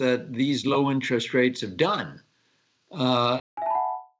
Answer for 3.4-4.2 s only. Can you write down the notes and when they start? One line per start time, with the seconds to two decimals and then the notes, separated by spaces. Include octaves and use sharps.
3.57 G#5
3.62 E5
3.66 A5
3.70 B5
3.75 F#5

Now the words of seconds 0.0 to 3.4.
that these low interest rates have done uh,